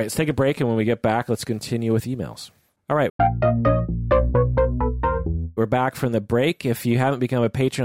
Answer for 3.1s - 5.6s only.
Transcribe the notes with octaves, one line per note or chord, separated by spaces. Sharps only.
A#1 F5 G5
A#2 D#5 F5
A#1 C#5 D#5
A#1
B1 C5 D5
B2 B4 C#5
B1 A#4 C5
B1 A4 B4
E2 A#4 C5
E2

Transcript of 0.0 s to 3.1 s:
let's take a break and when we get back let's continue with emails all right,